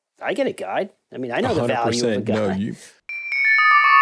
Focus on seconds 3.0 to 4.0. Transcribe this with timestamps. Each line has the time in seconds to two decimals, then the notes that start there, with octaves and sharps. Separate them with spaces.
3.09 D7
3.32 C#7
3.45 A6
3.58 D#6
3.71 D6
3.84 C#6